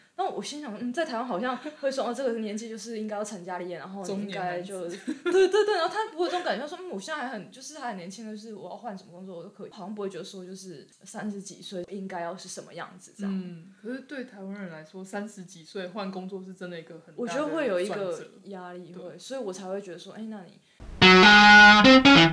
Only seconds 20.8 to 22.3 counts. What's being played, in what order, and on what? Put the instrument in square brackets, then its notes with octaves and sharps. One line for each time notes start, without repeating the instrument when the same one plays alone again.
[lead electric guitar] F#3
G#3
C4
C#4
E3